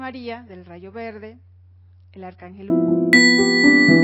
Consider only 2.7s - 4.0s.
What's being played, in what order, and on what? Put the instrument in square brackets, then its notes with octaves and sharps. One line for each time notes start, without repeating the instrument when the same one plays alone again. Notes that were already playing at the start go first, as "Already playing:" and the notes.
Already playing: [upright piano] F3 B3 E4
F3
[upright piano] B3 [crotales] B6
[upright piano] G4
D4
E3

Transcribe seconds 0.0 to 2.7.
María, del rayo verde. El arcángel